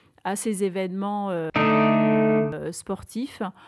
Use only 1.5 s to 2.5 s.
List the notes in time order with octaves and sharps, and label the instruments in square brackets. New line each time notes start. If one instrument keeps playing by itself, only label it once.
[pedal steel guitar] D3 A3 D#4